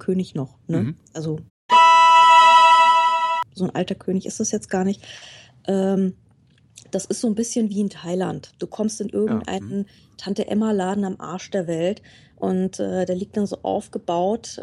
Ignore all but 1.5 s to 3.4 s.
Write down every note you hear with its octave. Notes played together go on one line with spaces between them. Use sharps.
E5 B5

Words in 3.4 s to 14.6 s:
so ein alter König ist das jetzt gar nicht. Ähm, das ist so ein bisschen wie in Thailand. Du kommst in irgendeinen ja. Mhm. Tante Emma Laden am Arsch der Welt und äh, der liegt dann so aufgebaut